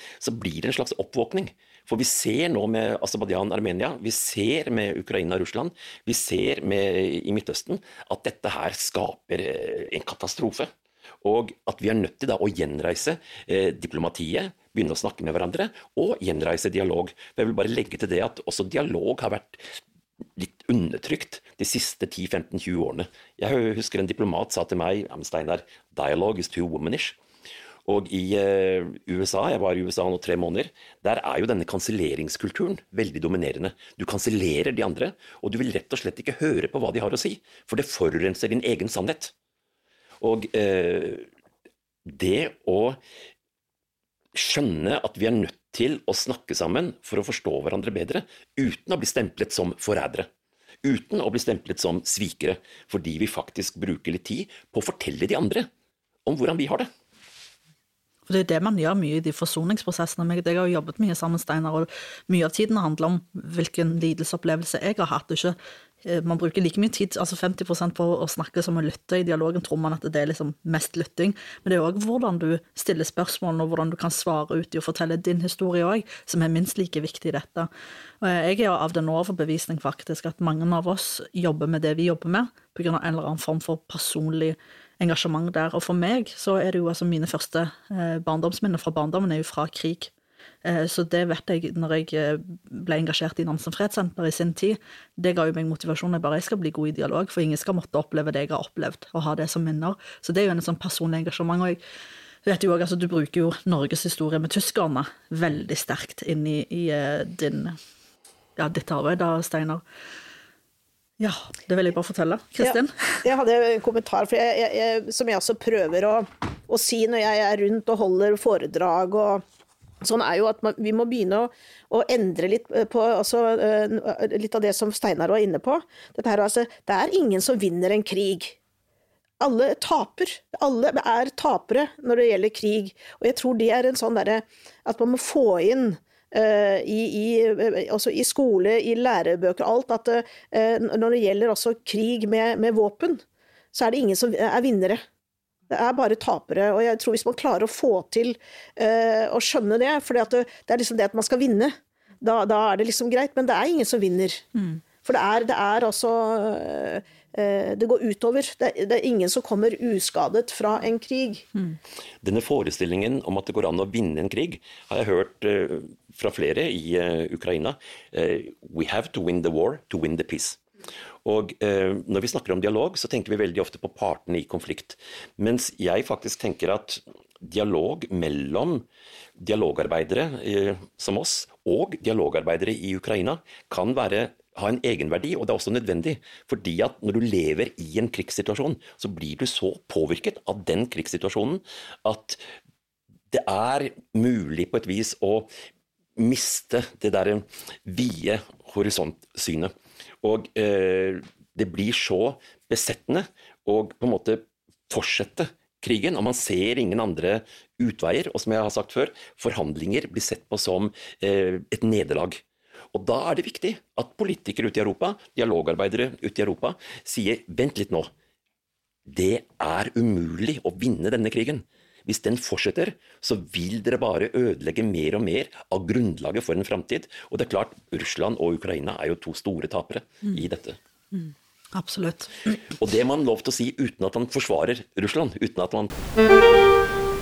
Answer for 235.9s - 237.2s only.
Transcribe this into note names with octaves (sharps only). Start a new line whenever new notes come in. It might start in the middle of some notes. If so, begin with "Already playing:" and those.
A3
G4
A#4
G4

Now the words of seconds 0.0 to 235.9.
så blir det en slags oppvåkning. For vi ser nå med Aserbajdsjan Armenia, vi ser med Ukraina Russland, vi ser med, i Midtøsten at dette her skaper eh, en katastrofe. Og at vi er nødt til da å gjenreise eh, diplomatiet, begynne å snakke med hverandre, og gjenreise dialog. Jeg vil bare legge til det at også dialog har vært litt undertrykt de siste 10-15-20 årene. Jeg husker en diplomat sa til meg Steinar, 'dialogue is too womanish'. Og i uh, USA, jeg var i USA nå tre måneder, der er jo denne kanselleringskulturen veldig dominerende. Du kansellerer de andre, og du vil rett og slett ikke høre på hva de har å si, for det forurenser din egen sannhet. Og eh, det å skjønne at vi er nødt til å snakke sammen for å forstå hverandre bedre, uten å bli stemplet som forrædere. Uten å bli stemplet som svikere, fordi vi faktisk bruker litt tid på å fortelle de andre om hvordan vi har det. For Det er det man gjør mye i de forsoningsprosessene. Jeg har jo jobbet mye sammen, Steinar, og mye av tiden handler om hvilken lidelsesopplevelse jeg har hatt. Ikke man bruker like mye tid, altså 50% på å snakke som å lytte. I dialogen tror man at det er liksom mest lytting, men det er òg hvordan du stiller spørsmålene, og hvordan du kan svare ut i å fortelle din historie òg, som er minst like viktig i dette. Jeg er av den overbevisning faktisk at mange av oss jobber med det vi jobber med, pga. en eller annen form for personlig engasjement der. Og for meg så er det jo altså mine første eh, barndomsminner fra barndommen er jo fra krig. Eh, så det vet jeg når jeg eh, ble engasjert i Nansen fredssenter i sin tid. Det ga jo meg motivasjon. Jeg bare jeg skal bli god i dialog, for ingen skal måtte oppleve det jeg har opplevd, og ha det som minner. Så det er jo en sånn personlig engasjement. og jeg vet jo også, altså Du bruker jo Norges historie med tyskerne veldig sterkt inn i, i eh, din, ja, ditt arbeid, da, Steinar. Ja, det vil jeg bare fortelle. Kristin? Ja, jeg hadde en kommentar, for jeg, jeg, som jeg også prøver å, å si når jeg er rundt og holder foredrag og Sånn er jo at man, vi må begynne å, å endre litt på altså, litt av det som Steinar var inne på. Her, altså, det er ingen som vinner en krig. Alle taper. Alle er tapere når det gjelder krig. Og jeg tror det er en sånn derre at man må få inn uh, i, i, altså i, skole, i lærebøker, alt, at uh, når det gjelder også krig med, med våpen, så er det ingen som er vinnere. Det er bare tapere, og jeg tror hvis man klarer å få til uh, å skjønne det For det, det, er liksom det at man skal vinne, da, da, er det liksom greit, men det er ingen som vinner. Mm. For det er, det er altså uh, Det går utover. Det, det, er ingen som kommer uskadet fra en krig. Mm. Denne forestillingen om at det går an å vinne en krig, har jeg hørt uh, fra flere i Ukraina. we have to win the war to win the peace. Og eh, Når vi snakker om dialog, så tenker vi veldig ofte på partene i konflikt. Mens jeg faktisk tenker at dialog mellom dialogarbeidere eh, som oss og dialogarbeidere i Ukraina kan være ha en egenverdi, og det er også nødvendig. Fordi at når du lever i en krigssituasjon, så blir du så påvirket av den krigssituasjonen at det er mulig på et vis å miste det der vide horisontsynet. Og eh, det blir så besettende å på en måte fortsette krigen, og man ser ingen andre utveier. Og som jeg har sagt før, forhandlinger blir sett på som eh, et nederlag. Og da er det viktig at politikere ute i Europa, dialogarbeidere ute i Europa, sier vent litt nå. Det er umulig å vinne denne krigen. Hvis den fortsetter, så vil dere bare ødelegge mer og mer av grunnlaget for en framtid. Og det er klart, Russland og Ukraina er jo to store tapere mm. i dette. Mm. Absolutt. Og det man lov til å si uten at man forsvarer Russland, uten at man